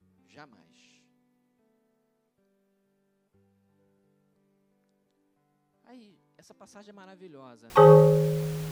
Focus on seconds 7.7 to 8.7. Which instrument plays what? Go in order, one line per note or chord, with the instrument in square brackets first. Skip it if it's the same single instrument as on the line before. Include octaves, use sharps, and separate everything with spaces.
[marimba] D#3 G#4 C5 G#5 A5 C#6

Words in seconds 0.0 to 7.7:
Jamais. Aí, essa passagem é maravilhosa,